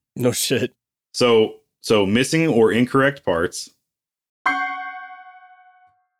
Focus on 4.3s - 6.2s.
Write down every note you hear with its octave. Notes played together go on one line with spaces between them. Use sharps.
F#5 C#6 G6 C7